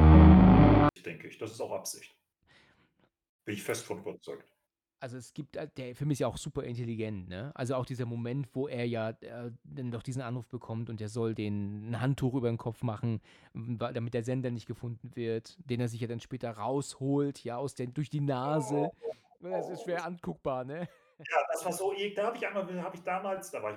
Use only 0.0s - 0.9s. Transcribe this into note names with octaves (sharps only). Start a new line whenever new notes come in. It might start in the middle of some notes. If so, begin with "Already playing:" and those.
Already playing: D#2
F#3
G#1
D3